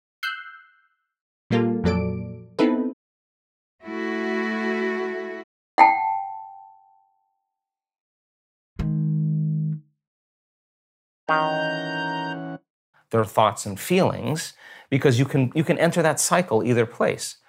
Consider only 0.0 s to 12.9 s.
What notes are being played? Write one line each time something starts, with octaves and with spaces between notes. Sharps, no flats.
E6 F#6 G6 C7
A#2 G3 A#3 F4 A4
F2 A#2 F#3 A4 D5 D7
B3 C4 D#4 E4 A4 B4
A3 E4 F#4
F#5 G5 A5
D#3 G#3
D#3 E3 C#4 F#5 A#5 G6